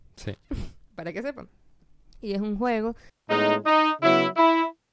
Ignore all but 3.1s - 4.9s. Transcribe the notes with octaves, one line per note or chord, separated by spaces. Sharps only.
A2 G#3 B3 D#4
D#4
C#3 F#3 B3 E4
E4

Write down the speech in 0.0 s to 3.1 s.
Sí. para que sepan. Y es un juego